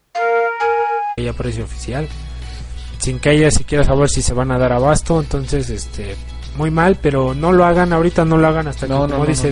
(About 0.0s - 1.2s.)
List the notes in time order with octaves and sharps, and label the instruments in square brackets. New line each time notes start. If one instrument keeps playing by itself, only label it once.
[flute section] A#4 [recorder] F5
[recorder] G#5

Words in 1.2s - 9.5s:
haya precio oficial, sin que haya siquiera saber si se van a dar abasto, entonces, este, muy mal, pero no lo hagan ahorita, no lo hagan hasta que, No, como no, dice.